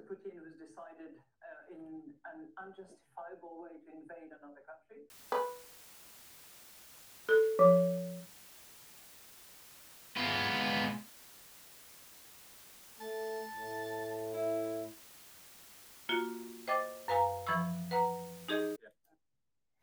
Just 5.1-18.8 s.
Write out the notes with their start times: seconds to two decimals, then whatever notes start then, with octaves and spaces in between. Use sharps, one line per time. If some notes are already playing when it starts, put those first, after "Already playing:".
5.32 B4
7.29 A4
7.59 F3
10.17 G#3 B3 F4 B4
13.01 A3 A5
13.55 A2
14.34 E4
16.09 A#3 F4 F#4
16.68 C5 D#5 G5 D6 A6
17.08 F#2 B4 F5 G#5 A#5
17.47 E3 F3 B5 C#6 E6
17.91 B4 F#5 A#5
18.49 D#4 G4 G#4 D#5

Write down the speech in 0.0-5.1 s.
Putin, who's decided uh, in an unjustifiable way to invade another country.